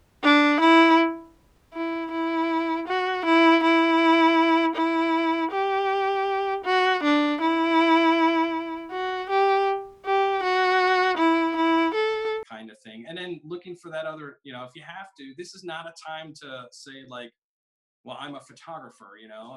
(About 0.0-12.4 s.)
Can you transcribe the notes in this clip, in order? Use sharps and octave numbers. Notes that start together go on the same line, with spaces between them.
D4
E4
E4
E4
F#4
E4
E4
E4
G4
F#4
D4
E4
F#4
G4
G4
F#4
E4
E4
A4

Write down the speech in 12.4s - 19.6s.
kind of thing. And then looking for that other, you know, if you have to, this is not a time to say like, well, I'm a photographer, you know,